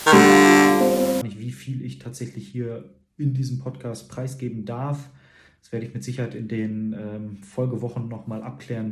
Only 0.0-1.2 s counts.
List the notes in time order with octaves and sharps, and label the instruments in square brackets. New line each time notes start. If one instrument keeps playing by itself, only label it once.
[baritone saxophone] D#3
[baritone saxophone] D3 [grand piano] G3
[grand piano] F4
F4
F4
C4
C4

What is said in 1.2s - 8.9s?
nicht, wie viel ich tatsächlich hier in diesem Podcast preisgeben darf. Das werde ich mit Sicherheit in den ähm, Folgewochen nochmal abklären